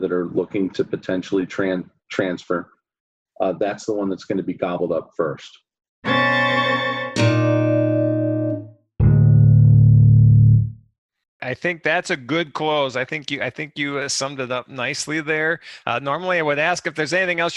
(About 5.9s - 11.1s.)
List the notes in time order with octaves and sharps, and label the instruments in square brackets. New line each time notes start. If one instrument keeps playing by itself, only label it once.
[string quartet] B2 C#4 A#4 C5 C#6 A6
[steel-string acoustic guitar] A#2 D4 D#4
[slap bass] D1 G#3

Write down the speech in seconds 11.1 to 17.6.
I think that's a good close. I think you I think you uh, summed it up nicely there. Uh, normally, I would ask if there's anything else